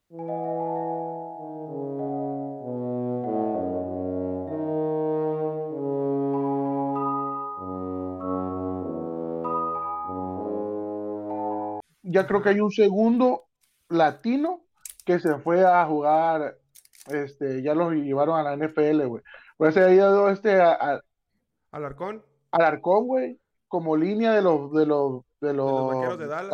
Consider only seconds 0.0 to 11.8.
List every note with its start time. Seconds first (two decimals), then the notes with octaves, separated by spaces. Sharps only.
0.13 E3
0.19 G#5
0.28 D#5 F#5
0.44 E5 G#5
0.60 F#5 A5
0.75 E5 G#5
1.37 D#3
1.68 C#3
1.99 D#5 F#5
2.61 B2
3.23 A2 D#5 F#5
3.54 F#2 D#5
3.86 F#2
4.48 D#3 E5
5.72 C#3
6.33 G#5 B5
6.65 G#5 B5
6.96 B5 D#6
7.58 F#2
8.20 F#2 C#6 E6
8.51 F#2
8.82 E2
9.44 B5 D#6
9.75 G#5 B5
10.06 F#2
10.37 G#2
11.30 F#5 A5
11.51 G#5 B5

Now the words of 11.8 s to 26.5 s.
Ya creo que hay un segundo latino que se fue a jugar, este, ya lo llevaron a la NFL, güey. Por eso había ido este a- a- Alarcón. Alarcón, güey, como línea de los, de los, de los, Vaqueros de Dallas.